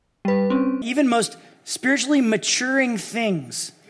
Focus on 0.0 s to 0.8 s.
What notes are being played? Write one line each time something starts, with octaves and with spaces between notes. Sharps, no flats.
G3 B4
C4 C#4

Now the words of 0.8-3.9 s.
even most spiritually maturing things